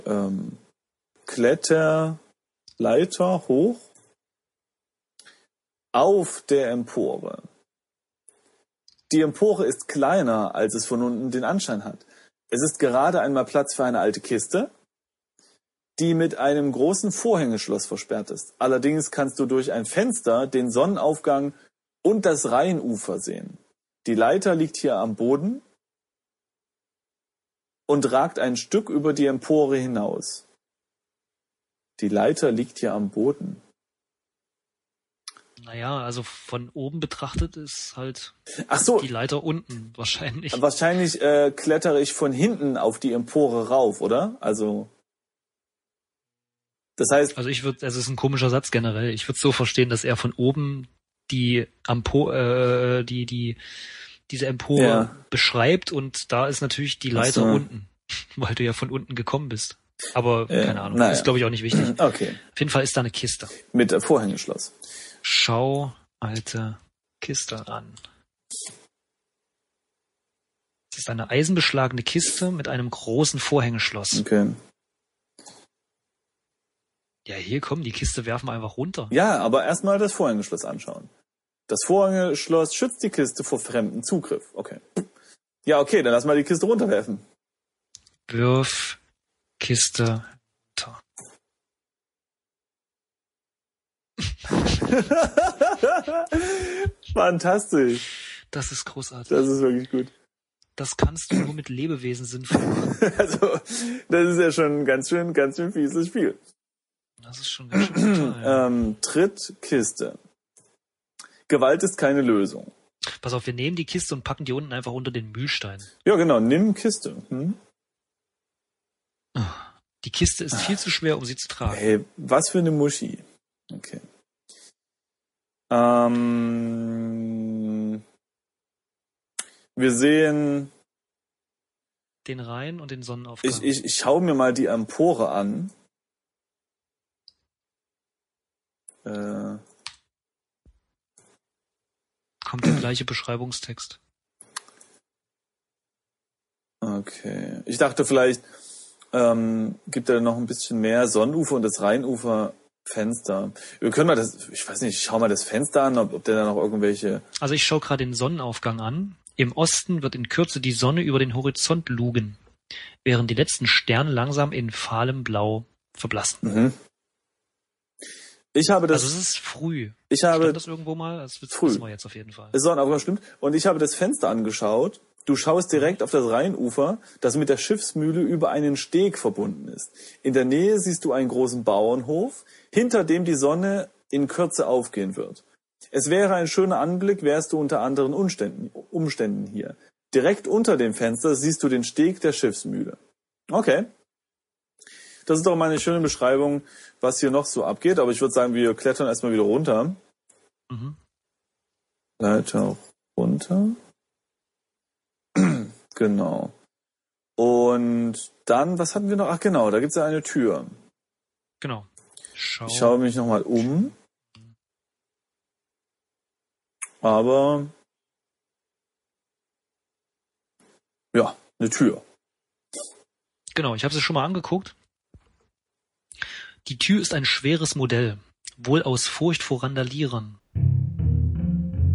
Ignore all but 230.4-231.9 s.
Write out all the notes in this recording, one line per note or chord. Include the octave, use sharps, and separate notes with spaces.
G2 C3 E3
E2 A#2 D#3
D#2 F3
F2 A2 C#3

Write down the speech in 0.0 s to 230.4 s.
Ähm, Kletterleiter hoch auf der Empore. Die Empore ist kleiner, als es von unten den Anschein hat. Es ist gerade einmal Platz für eine alte Kiste, die mit einem großen Vorhängeschloss versperrt ist. Allerdings kannst du durch ein Fenster den Sonnenaufgang und das Rheinufer sehen. Die Leiter liegt hier am Boden und ragt ein Stück über die Empore hinaus. Die Leiter liegt hier am Boden. Naja, also von oben betrachtet ist halt Ach so. die Leiter unten wahrscheinlich. Wahrscheinlich äh, klettere ich von hinten auf die Empore rauf, oder? Also das heißt. Also ich würde, es ist ein komischer Satz generell. Ich würde so verstehen, dass er von oben die Ampo, äh, die die diese Empore ja. beschreibt und da ist natürlich die Leiter so. unten, weil du ja von unten gekommen bist. Aber ja, keine Ahnung, naja. ist glaube ich auch nicht wichtig. Okay. Auf jeden Fall ist da eine Kiste. Mit Vorhängeschloss. Schau alte Kiste an. Es ist eine eisenbeschlagene Kiste mit einem großen Vorhängeschloss. Okay. Ja, hier kommen die Kiste werfen wir einfach runter. Ja, aber erstmal das Vorhängeschloss anschauen. Das Vorhängeschloss schützt die Kiste vor fremden Zugriff. Okay. Ja, okay, dann lass mal die Kiste runterwerfen. Wirf Kiste runter. Fantastisch. Das ist großartig. Das ist wirklich gut. Das kannst du nur mit Lebewesen sinnvoll machen. Also, das ist ja schon ein ganz schön, ganz schön fieses Spiel. Das ist schon ganz schön brutal, ja. ähm, Tritt Kiste. Gewalt ist keine Lösung. Pass auf, wir nehmen die Kiste und packen die unten einfach unter den Mühlstein. Ja, genau, nimm Kiste. Hm? Die Kiste ist viel zu schwer, um sie zu tragen. Hey, was für eine Muschi. Okay. Ähm, wir sehen den Rhein und den Sonnenaufgang. Ich, ich, ich schaue mir mal die Empore an. Äh, Kommt der gleiche Beschreibungstext. Okay. Ich dachte vielleicht ähm, gibt er noch ein bisschen mehr Sonnenufer und das Rheinufer Fenster. Wir können mal das, ich weiß nicht, ich schau mal das Fenster an, ob, ob der da noch irgendwelche. Also ich schaue gerade den Sonnenaufgang an. Im Osten wird in Kürze die Sonne über den Horizont lugen, während die letzten Sterne langsam in fahlem Blau verblassen. Mhm. Ich habe das. Also es ist früh. Ich habe Stand das irgendwo mal. Das früh. wissen wir jetzt auf jeden Fall. Es Sonnenaufgang stimmt. Und ich habe das Fenster angeschaut. Du schaust direkt auf das Rheinufer, das mit der Schiffsmühle über einen Steg verbunden ist. In der Nähe siehst du einen großen Bauernhof, hinter dem die Sonne in Kürze aufgehen wird. Es wäre ein schöner Anblick, wärst du unter anderen Umständen, Umständen hier. Direkt unter dem Fenster siehst du den Steg der Schiffsmühle. Okay. Das ist doch mal eine schöne Beschreibung, was hier noch so abgeht. Aber ich würde sagen, wir klettern erstmal wieder runter. Mhm. Leiter runter. Genau. Und dann, was hatten wir noch? Ach genau, da gibt's ja eine Tür. Genau. Schau. Ich schaue mich nochmal um. Aber ja, eine Tür. Genau, ich habe sie schon mal angeguckt. Die Tür ist ein schweres Modell, wohl aus Furcht vor Randalierern.